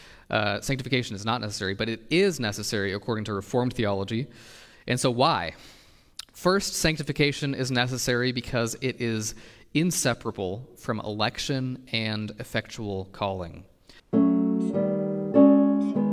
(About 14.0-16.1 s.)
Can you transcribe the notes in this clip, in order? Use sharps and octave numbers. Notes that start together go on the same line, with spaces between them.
F#3 A3 C#4
D#3 G3 B3
G#3 C#4 F#4 A4 D5
D#3 G#3 B3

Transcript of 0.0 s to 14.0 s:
Uh, sanctification is not necessary, but it is necessary according to Reformed theology. And so, why? First, sanctification is necessary because it is inseparable from election and effectual calling.